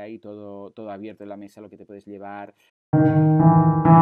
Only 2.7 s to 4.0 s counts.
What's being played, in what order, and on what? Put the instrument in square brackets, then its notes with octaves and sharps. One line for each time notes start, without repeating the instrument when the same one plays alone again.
[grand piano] D#3
E3
E3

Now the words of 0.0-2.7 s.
ahí todo, todo abierto en la mesa, lo que te puedes llevar.